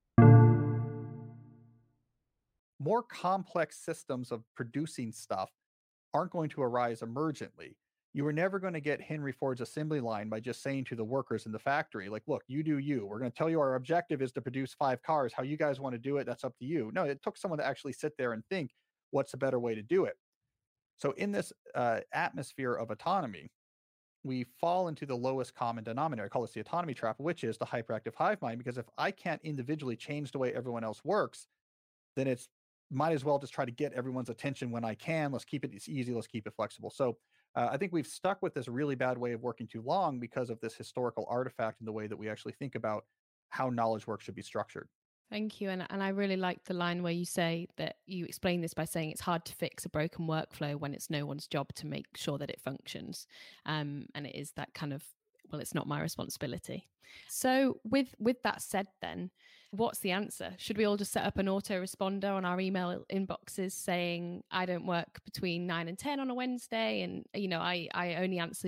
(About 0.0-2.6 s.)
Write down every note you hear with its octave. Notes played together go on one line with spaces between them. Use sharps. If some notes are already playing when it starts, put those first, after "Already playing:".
A#2 D3